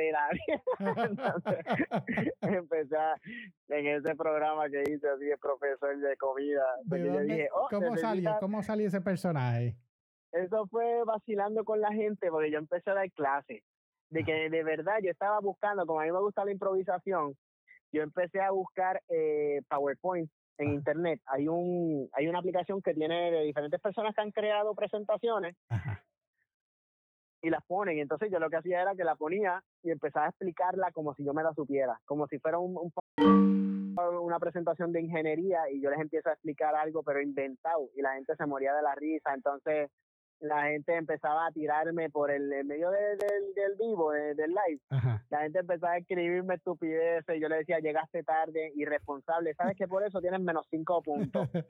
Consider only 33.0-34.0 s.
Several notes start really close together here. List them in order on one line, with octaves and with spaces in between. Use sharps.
D4 A#4 G3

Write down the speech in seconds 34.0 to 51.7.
una presentación de ingeniería y yo les empiezo a explicar algo pero inventado y la gente se moría de la risa. Entonces la gente empezaba a tirarme por el, medio del vivo, del live. La gente empezaba a escribirme estupideces. Yo le decía, llegaste tarde, irresponsable. ¿Sabes que por eso tienes menos cinco puntos?